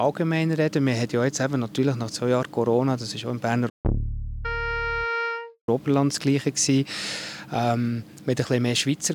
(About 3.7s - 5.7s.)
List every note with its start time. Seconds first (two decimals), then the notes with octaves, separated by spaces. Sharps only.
3.85 D1
4.45 A#4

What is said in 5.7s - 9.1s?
Oberland das Gleiche, gewesen, ähm, hatten ein bisschen mehr Schweizer.